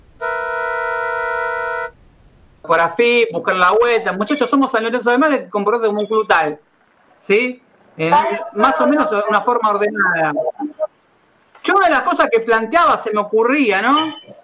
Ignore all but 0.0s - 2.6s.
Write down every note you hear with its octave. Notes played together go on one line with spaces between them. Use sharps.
A#4 B4 E5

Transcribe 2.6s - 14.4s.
por AFI, buscar la vuelta. Muchachos, somos San Lorenzo de Mar comportarse como un club tal. ¿Sí? más o menos de una forma ordenada. Yo una de las cosas que planteaba, se me ocurría, ¿no?